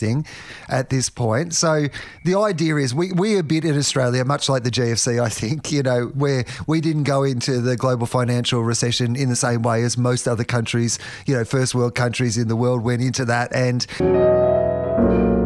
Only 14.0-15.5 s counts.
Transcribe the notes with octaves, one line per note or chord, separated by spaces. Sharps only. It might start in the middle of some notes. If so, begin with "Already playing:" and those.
Already playing: E2 B2 F#3 C#4 C#5
D#5
E5
E5
E5
B1 A#2 A#3 C#4